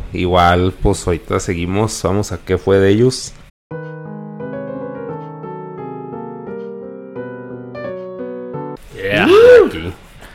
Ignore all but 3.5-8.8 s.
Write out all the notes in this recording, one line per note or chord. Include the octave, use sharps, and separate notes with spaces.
D#3 B4
G#3
C3 B4
C#5
C5
C#4
B4
A#4
D#3 A4
F#3 A4
C3 G#4
A#3 A4
G3 A#4
C4
B2 B4
B2
D5
F#3 C#5
B3
D3 A4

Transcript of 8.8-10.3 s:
Yeah. Aquí.